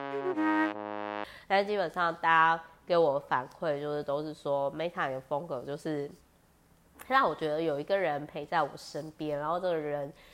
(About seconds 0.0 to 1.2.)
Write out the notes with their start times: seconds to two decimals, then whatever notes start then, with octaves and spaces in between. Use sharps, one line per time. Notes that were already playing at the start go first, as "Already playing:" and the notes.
Already playing: C#3
0.12 G#4
0.23 F#4
0.34 G#2 D#4
0.75 G#2